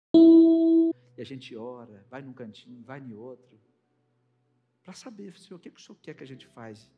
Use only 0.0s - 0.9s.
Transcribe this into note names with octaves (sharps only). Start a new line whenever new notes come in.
E4